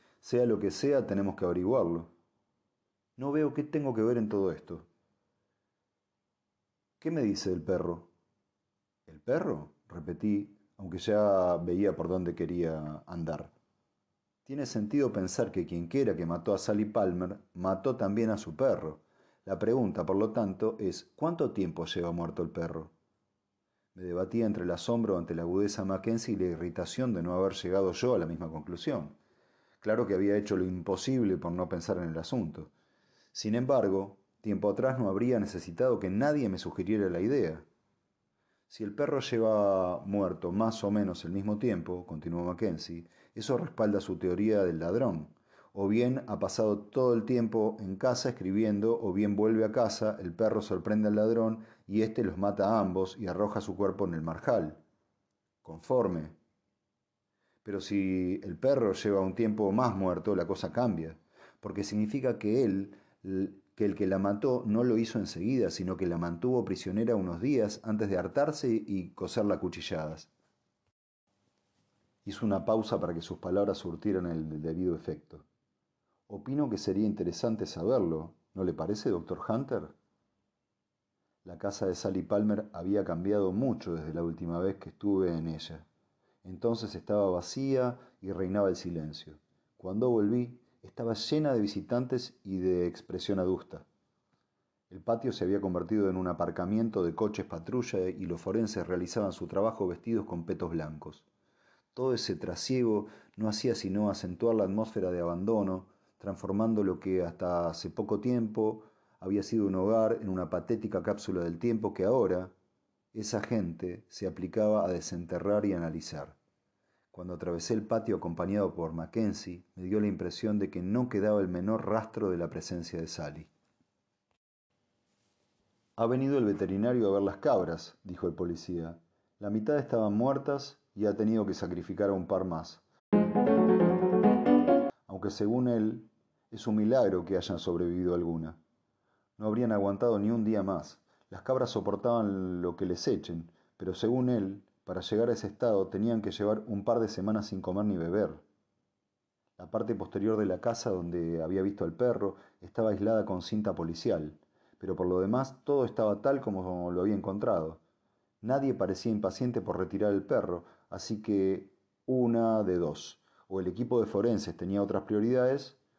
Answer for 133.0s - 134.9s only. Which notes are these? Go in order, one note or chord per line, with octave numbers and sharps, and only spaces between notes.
F3 G#3
G#3 B3
A3 C#4
F#3 A3
F#3 A3
F3 G#3
F#3
F#3
F#3 A3
G#3 B3
B3 D4
C#4 F4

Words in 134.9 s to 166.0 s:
aunque según él es un milagro que hayan sobrevivido alguna. No habrían aguantado ni un día más. Las cabras soportaban lo que les echen, pero según él, para llegar a ese estado tenían que llevar un par de semanas sin comer ni beber. La parte posterior de la casa donde había visto al perro estaba aislada con cinta policial, pero por lo demás todo estaba tal como lo había encontrado. Nadie parecía impaciente por retirar el perro, así que una de dos. O el equipo de forenses tenía otras prioridades